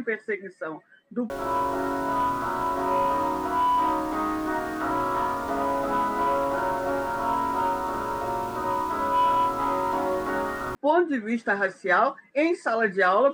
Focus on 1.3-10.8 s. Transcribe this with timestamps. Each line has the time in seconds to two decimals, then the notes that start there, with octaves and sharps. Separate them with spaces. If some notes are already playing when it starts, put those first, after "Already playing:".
Already playing: C#3 C#4 F#4
1.38 A#2 A#3 E4
1.72 E3 A#3 C#4 F#4
2.07 B2 G#3 B3
2.41 A#2 F#3 C#4 E4
2.75 C#3 F#3 B3
3.09 D#3 A#3 D#4
3.43 A#3 E4 B4
3.77 D#3 F#3 A#3 D#4
4.11 D#3 G#3 D#4 G#4
4.46 A#3 D#4 F#4
4.80 B2 A#3 C#4 E4
5.14 D#3 A#3 D#4 A#4
5.48 C#3 E3 G#3 B3
5.82 G#3 B3 E4 B4
6.16 C#3 E3 A#3 C#4
6.50 A#2 F#3 C#4
6.84 F#3 A#3 C#4
7.18 A#3 E4 A#4
7.52 F#3 B3 E4 A#4
7.87 A#2 G#3 C#4
8.20 A#2 F#3 A#3
8.55 F#3 B3 D#4
8.89 G#3 C#4 E4 B4
9.23 B2 A#3 E4
9.58 F#3 C#4 G#4
9.91 D#3 F#3 A#3 C#4
10.26 G#3 C#4 F#4
10.59 B2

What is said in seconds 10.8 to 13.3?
ponto de vista racial em sala de aula